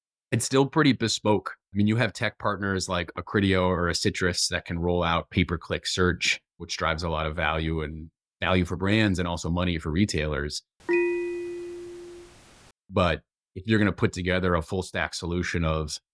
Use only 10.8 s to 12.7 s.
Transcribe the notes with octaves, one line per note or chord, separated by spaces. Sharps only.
F4 B6 D#7